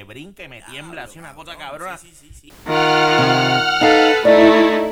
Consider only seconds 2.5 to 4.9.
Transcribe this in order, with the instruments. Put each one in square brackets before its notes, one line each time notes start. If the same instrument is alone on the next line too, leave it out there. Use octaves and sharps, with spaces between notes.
[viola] D#3 F4 [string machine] F#5 F6
[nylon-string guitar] C3
[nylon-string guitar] D#4 F5 [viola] A4 B4
[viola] A3 D#4 [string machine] E4 [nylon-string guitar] D5 D#5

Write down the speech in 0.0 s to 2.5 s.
brinca y me tiembla, así una cosa cabrón, cabrona. sí, sí, sí, sí.